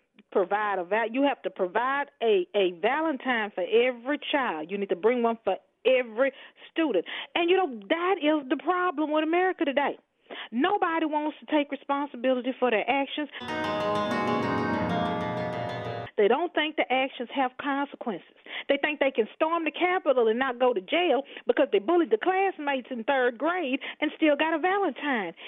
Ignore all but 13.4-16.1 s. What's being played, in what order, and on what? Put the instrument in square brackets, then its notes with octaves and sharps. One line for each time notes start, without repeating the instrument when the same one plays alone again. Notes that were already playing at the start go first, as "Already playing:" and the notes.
Already playing: [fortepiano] F#2 A#2 [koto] F#3 B3
[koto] D#4
G#3
G#3
G#3
[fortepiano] A#2
[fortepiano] G#2 B2 [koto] F#4
[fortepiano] A#2 C#3 [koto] G#3
[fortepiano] F#2 A#2 [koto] D#4
[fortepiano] G#2 [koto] D#4
[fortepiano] A#2
[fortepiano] F2 G#2 [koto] B2
[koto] A#3
B2
B2
B3
A#2
B3
A#2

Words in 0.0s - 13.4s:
provide a val- you have to provide a a valentine for every child. You need to bring one for every student. And you know that is the problem with America today. Nobody wants to take responsibility for their actions.